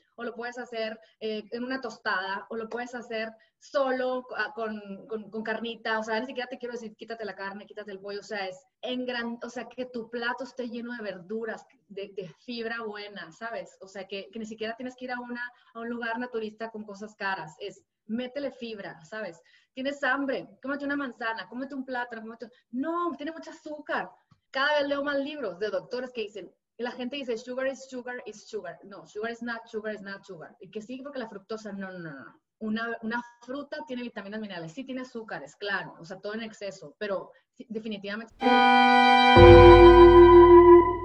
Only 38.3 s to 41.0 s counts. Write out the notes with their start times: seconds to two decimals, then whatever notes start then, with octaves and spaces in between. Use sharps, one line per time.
38.41 B3 G5
39.36 G#1 F#2 F4 B4 B5